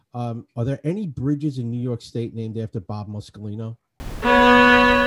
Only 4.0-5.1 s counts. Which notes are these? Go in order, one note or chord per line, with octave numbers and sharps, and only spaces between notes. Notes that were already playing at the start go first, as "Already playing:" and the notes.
B3 C#5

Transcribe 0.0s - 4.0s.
Um, are there any bridges in New York State named after Bob Muscolino?